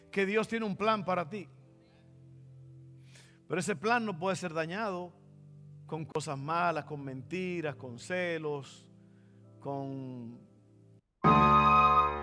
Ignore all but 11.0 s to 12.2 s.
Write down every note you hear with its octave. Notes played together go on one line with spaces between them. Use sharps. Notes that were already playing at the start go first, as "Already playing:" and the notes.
D2 D4 C6 D#6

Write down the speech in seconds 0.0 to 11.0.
que Dios tiene un plan para ti? Pero ese plan no puede ser dañado con cosas malas, con mentiras, con celos, con